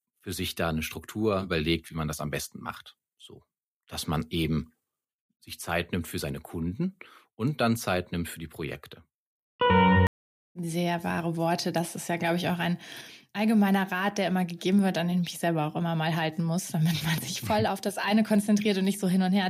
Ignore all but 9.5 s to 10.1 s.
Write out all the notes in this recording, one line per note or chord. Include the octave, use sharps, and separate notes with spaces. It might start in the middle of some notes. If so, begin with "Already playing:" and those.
B4
F#2 A#4